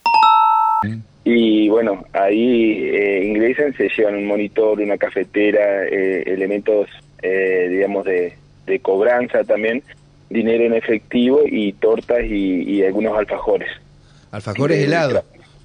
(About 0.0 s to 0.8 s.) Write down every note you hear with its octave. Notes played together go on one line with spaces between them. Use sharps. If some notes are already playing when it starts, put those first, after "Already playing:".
A#5
A5
E6